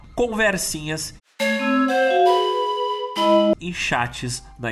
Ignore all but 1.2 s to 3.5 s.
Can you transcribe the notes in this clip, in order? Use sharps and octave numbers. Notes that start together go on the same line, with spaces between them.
A3 C#5
C4 E6
C5 F#5
F#4 F5
G#4 B4 B5
G#3 E4 D#5 B5